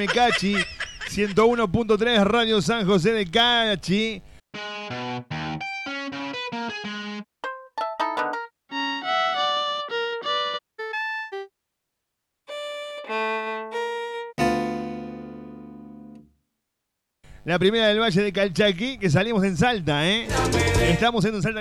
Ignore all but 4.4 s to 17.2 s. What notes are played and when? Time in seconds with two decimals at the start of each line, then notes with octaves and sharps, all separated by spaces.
4.55 G#3
4.90 B2
5.31 D#2
5.61 G5
5.86 C#4
6.12 C#3
6.33 B4
6.52 A#3
6.69 G#4
6.84 G#3
7.44 C5
7.78 E5 A5
8.00 D#4 E4 A4
8.17 D3 D#3 B3
8.33 A#4
8.71 C#4 A#5
9.04 E5 F#5
9.36 D5
9.91 A#4
10.24 B4 D5
10.79 A4
10.93 A5
11.32 G4
12.49 D5
13.07 A3
13.72 A#4
14.38 D2 B3 F4 A5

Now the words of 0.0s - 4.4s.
Cachi 101.3 Radio San José de Cachi.